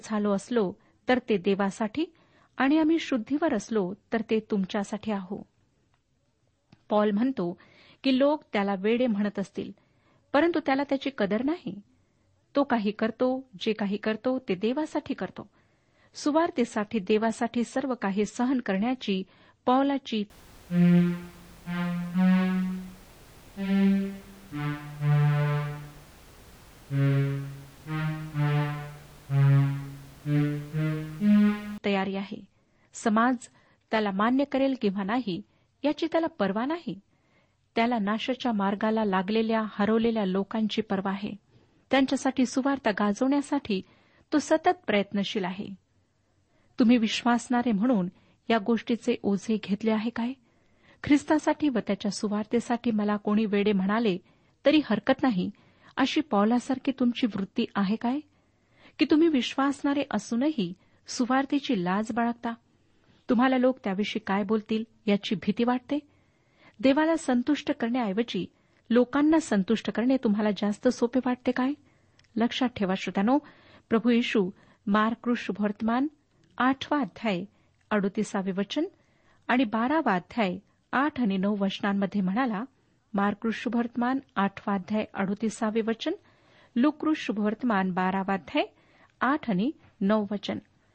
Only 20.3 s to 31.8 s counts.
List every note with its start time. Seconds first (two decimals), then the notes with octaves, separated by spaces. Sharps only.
20.69 F3
21.65 F3
22.12 F#3
23.56 G3
24.51 D3
24.99 D3
26.89 C#3
27.85 D#3
28.32 D3
29.28 C#3
30.24 D3
30.71 D#3
31.19 G#3